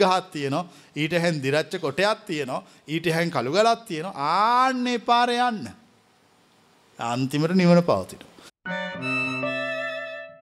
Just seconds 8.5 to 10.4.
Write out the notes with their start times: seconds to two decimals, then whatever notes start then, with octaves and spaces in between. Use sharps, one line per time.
8.66 F#3 D5 F#6
8.98 C3 D#5 E6
9.43 D5 E5 A6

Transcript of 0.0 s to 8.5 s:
ගහක් තියෙනවා. ඊට හැන් දිරච්ච කොටයක් තියෙනවා. ඊට හැන් කළු ගලක් තියෙනවා. ආන්නේ පාරේ යන්න. අන්තිමට නිවන පවතිනවා.